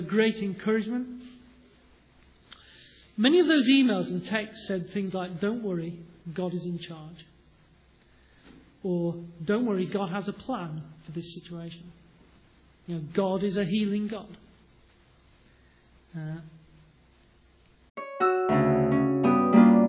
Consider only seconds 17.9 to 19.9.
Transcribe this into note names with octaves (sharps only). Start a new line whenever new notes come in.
C#5
F#4 E6
D2 C#3
C#4
G2 B3 G4 D#6
G3 A#3 C#4 D4 F4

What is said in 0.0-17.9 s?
great encouragement. Many of those emails and texts said things like, Don't worry, God is in charge. Or, Don't worry, God has a plan for this situation. You know, God is a healing God. Uh,